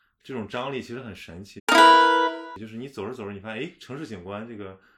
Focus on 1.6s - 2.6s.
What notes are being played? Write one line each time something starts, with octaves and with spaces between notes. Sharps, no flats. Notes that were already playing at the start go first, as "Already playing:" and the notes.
D#4 E4 A#4 B4